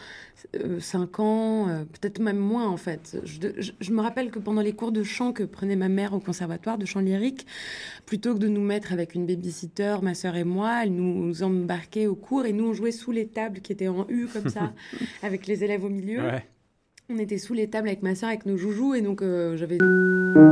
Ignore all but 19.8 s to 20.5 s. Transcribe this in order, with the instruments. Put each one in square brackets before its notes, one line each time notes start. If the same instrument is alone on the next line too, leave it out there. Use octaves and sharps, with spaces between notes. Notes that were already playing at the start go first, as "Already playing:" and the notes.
Already playing: [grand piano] F#3 [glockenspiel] F#6
[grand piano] D#3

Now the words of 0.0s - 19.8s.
5 ans, euh, peut-être même moins en fait. Je, de- je- je me rappelle que pendant les cours de chant que prenait ma mère au conservatoire de chant lyrique, plutôt que de nous mettre avec une babysitter, ma sœur et moi, elle nous embarquait au cours et nous on jouait sous les tables qui étaient en U comme ça, avec les élèves au milieu. Ouais, On était sous les tables avec ma sœur, avec nos joujoux, et donc euh, j'avais